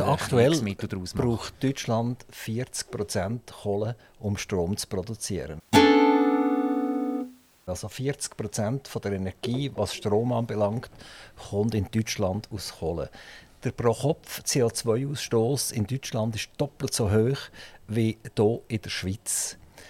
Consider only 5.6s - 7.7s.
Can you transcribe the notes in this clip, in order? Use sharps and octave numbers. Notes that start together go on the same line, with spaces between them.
B3 C#4 D4 A4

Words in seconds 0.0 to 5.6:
also aktuell braucht Deutschland 40% Kohle, um Strom zu produzieren.